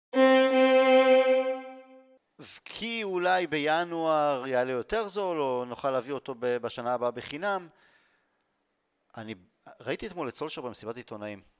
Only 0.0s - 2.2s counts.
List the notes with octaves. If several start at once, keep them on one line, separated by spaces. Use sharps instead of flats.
C4
C4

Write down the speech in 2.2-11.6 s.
כי אולי בינואר יעלה יותר זול או נוכל להביא אותו בשנה הבאה בחינם. אני ראיתי אתמול את סולשיאר במסיבת עיתונאים